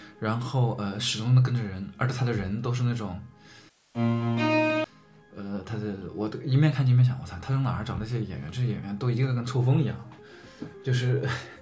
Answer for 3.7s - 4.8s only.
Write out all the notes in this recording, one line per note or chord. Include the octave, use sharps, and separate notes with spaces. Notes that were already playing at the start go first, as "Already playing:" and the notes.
A#2
D#4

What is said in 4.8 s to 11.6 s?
呃，他的我的一面看一面想，我操，他从哪儿找那些演员？这些演员都一个个跟抽风一样，就是